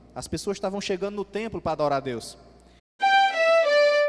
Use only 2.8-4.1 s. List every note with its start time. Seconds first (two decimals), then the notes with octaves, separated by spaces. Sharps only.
3.03 G5
3.34 E5
3.66 D5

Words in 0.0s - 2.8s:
As pessoas estavam chegando no templo para adorar a Deus.